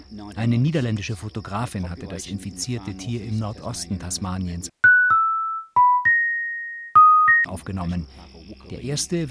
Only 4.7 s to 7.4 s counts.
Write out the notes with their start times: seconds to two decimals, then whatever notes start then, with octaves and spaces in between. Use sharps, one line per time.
4.84 F#6
5.10 E6
5.76 B5
6.05 A#6
6.95 D#6
7.28 A#6